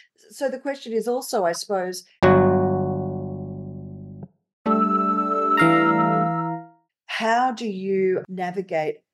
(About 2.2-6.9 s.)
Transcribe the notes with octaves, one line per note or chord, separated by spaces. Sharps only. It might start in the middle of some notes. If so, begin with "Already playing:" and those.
G1 F#3 F#4
G3 A3 D4 E6
E3 F5 A#5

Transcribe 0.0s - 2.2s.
So the question is also, I suppose,